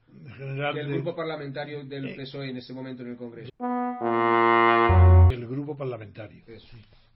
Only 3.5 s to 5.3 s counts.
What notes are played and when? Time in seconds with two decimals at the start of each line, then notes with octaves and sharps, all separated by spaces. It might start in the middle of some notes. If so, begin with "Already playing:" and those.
3.61 B3
4.02 A#2
4.89 F2 F#3